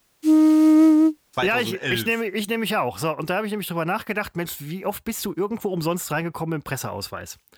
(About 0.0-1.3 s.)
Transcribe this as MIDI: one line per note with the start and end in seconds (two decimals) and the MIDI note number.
0.24 1.07 63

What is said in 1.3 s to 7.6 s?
Ja, ich, 2011. ich nehme ich nehm mich auch. So, und da habe ich nämlich drüber nachgedacht, Mensch, wie oft bist du irgendwo umsonst reingekommen dem Presseausweis?